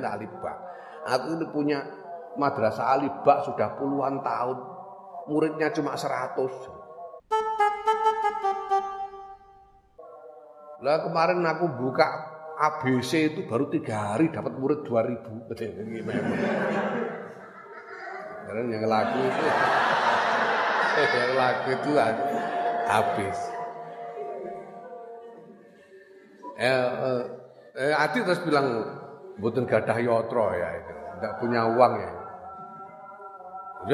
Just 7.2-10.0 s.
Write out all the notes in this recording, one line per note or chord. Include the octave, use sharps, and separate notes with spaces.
A4
G#4
A4
A4
G#4
G4
G4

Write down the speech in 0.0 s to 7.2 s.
alibak. Aku ini punya madrasah alibak sudah puluhan tahun. Muridnya cuma 100.